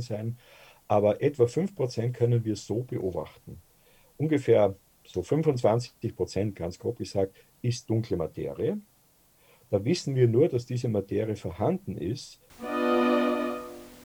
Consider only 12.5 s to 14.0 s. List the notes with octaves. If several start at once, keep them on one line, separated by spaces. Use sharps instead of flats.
B3 D4 F4 D5 D#5